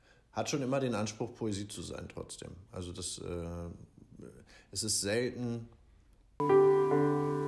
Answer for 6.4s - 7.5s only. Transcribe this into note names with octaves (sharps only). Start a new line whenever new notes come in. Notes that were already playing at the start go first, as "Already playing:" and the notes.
Already playing: D3 B5
G4
D3